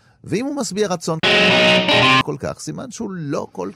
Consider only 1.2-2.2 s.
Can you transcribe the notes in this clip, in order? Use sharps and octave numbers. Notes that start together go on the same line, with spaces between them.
F#3 G#3
F#3 D#4
G#3 D4
C3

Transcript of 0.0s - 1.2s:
ואם הוא משביע רצון